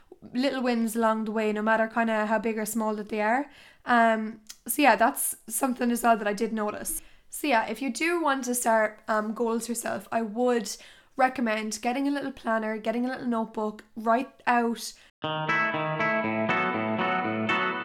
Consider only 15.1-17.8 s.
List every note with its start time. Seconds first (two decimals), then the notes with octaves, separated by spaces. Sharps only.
15.24 D#3
15.49 A3 E4
15.74 D#3
15.99 A3 E4
16.24 A2
16.49 F#3 B3 F#4 A4
16.74 A2
16.99 F#3 B3 F#4 A4
17.24 A2
17.49 F#3 B3 F#4 A4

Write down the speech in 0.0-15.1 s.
little wins along the way, no matter kind of how big or small that they are. Um, so yeah, that's something as well that I did notice. So yeah, if you do want to start um, goals yourself, I would recommend getting a little planner, getting a little notebook, write out